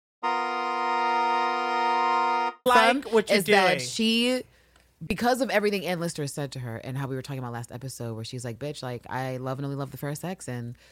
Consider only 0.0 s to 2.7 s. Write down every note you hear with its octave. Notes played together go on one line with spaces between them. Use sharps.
B3 F4 A#4 A#5 C6 D#6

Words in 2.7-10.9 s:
like from. what you're is that she, because of everything Anne Lister said to her, and how we were talking about last episode, where she's like, "Bitch, like I love and only love the first sex, and